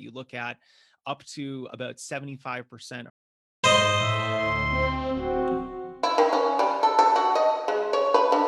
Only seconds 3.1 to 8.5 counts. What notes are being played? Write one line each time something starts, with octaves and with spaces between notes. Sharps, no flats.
G#2 C5 D#5
A2 E5
D2 C6
C4
D1 C4 F#4
E4
D#3
C#4
G3
A4
A4
F#4
D#5
G#3
C#5
B4
D3